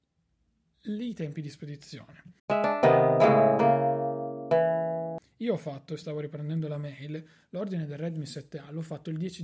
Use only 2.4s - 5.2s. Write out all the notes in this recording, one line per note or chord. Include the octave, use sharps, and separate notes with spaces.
G#3 E5
D4
C3 D#3 B3 D#5
A2 C#3 G#3 E4
C#3 A#3
E3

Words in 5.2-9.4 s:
Io ho fatto, stavo riprendendo la mail, l'ordine del Redmi 7A l'ho fatto il 10